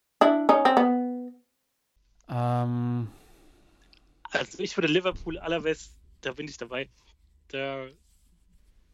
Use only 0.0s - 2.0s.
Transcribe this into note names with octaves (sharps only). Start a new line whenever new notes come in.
D4 E4
C#4 D#4
C4
B3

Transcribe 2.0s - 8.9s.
Ähm, also ich würde Liverpool allerwest, da bin ich dabei. Da